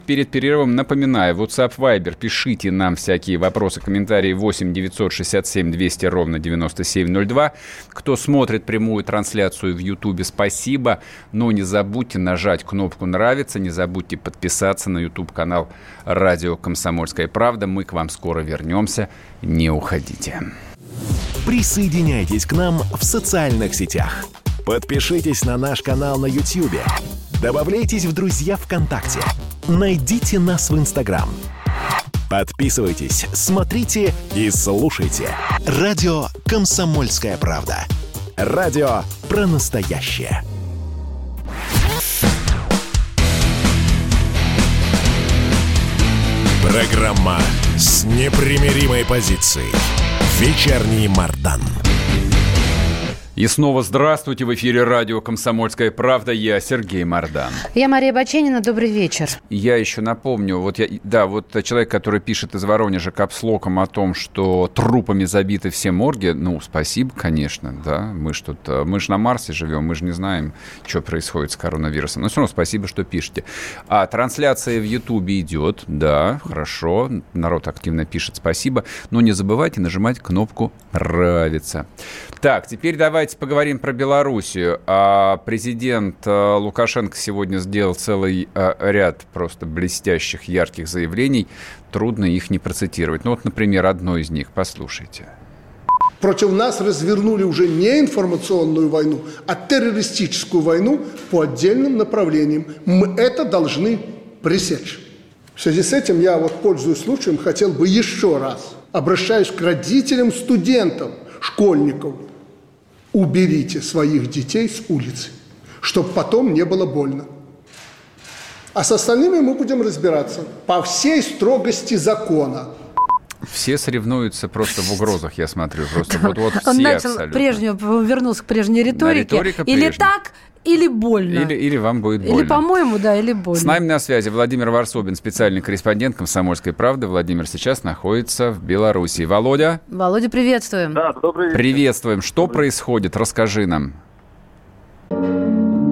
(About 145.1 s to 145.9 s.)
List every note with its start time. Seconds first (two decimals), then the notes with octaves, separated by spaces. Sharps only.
145.11 F#2 A#4 D5
145.41 A3
145.72 D3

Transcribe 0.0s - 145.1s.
Перед перерывом напоминаю, WhatsApp Viber, пишите нам всякие вопросы, комментарии 8 967 200 ровно 9702. Кто смотрит прямую трансляцию в Ютубе, спасибо. Но не забудьте нажать кнопку «Нравится», не забудьте подписаться на YouTube-канал «Радио Комсомольская правда». Мы к вам скоро вернемся. Не уходите. Присоединяйтесь к нам в социальных сетях. Подпишитесь на наш канал на YouTube. Добавляйтесь в друзья ВКонтакте. Найдите нас в Инстаграм. Подписывайтесь, смотрите и слушайте. Радио «Комсомольская правда». Радио про настоящее. Программа с непримиримой позицией. Вечерний Мардан. И снова здравствуйте. В эфире радио «Комсомольская правда». Я Сергей Мордан. Я Мария Баченина. Добрый вечер. Я еще напомню, вот я, да, вот человек, который пишет из Воронежа капслоком о том, что трупами забиты все морги, ну, спасибо, конечно, да, мы ж тут, э, мы же на Марсе живем, мы же не знаем, что происходит с коронавирусом. Но все равно спасибо, что пишете. А трансляция в Ютубе идет, да, хорошо, народ активно пишет, спасибо, но не забывайте нажимать кнопку «Нравится». Так, теперь давай давайте поговорим про Белоруссию. А президент э, Лукашенко сегодня сделал целый э, ряд просто блестящих, ярких заявлений. Трудно их не процитировать. Ну вот, например, одно из них. Послушайте. Против нас развернули уже не информационную войну, а террористическую войну по отдельным направлениям. Мы это должны пресечь. В связи с этим я, вот пользуясь случаем, хотел бы еще раз, обращаюсь к родителям студентов, школьников– уберите своих детей с улицы, чтобы потом не было больно. А с остальными мы будем разбираться по всей строгости закона. Все соревнуются просто в угрозах, я смотрю. Просто вот, вот все Он начал абсолютно. прежнюю, вернулся к прежней риторике. Риторика или прежняя. так, или больно. Или, или вам будет больно. Или, по-моему, да, или больно. С нами на связи Владимир Варсобин, специальный корреспондент «Комсомольской правды». Владимир сейчас находится в Беларуси. Володя? Володя, приветствуем. Да, добрый вечер. Приветствуем. Что добрый. происходит? Расскажи нам.